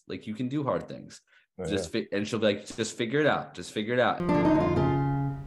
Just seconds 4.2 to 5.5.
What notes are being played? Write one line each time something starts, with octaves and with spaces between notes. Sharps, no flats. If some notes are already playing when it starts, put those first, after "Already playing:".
Already playing: F3
D4
D3
D#4
F2
F4
C#3 F4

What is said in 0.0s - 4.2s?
Like you can do hard things. Yeah, Just fi- and she'll be like, just figure it out, just figure it out.